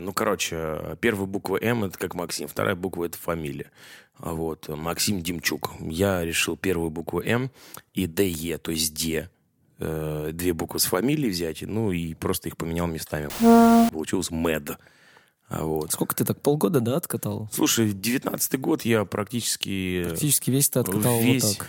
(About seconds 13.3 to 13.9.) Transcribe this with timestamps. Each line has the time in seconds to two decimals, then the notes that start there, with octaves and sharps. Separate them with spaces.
13.40 A#3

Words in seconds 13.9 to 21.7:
Получилось МЭД. А вот. Сколько ты так, полгода, да, откатал? Слушай, девятнадцатый год я практически... Практически весь ты откатал весь, вот так?